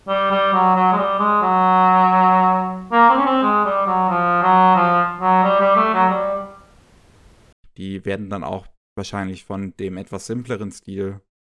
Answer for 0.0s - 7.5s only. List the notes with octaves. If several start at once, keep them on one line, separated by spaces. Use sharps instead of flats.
G3
G3
F#3
F#3
G#3
G3
G#3
F#3
A#3
C4
C#4
C4
G#3
G3
F#3
F3
F#3
F3
F#3
G3
G3
A3
F#3
G3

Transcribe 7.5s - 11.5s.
die werden dann auch wahrscheinlich von dem etwas simpleren Stil